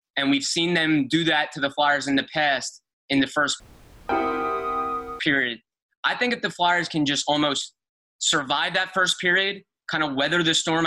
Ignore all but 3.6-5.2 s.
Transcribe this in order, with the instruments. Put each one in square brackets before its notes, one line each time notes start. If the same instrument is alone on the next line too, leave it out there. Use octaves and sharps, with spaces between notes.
[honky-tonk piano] C4 E4 G4 [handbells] A#4 F#5 [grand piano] G5 [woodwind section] D#6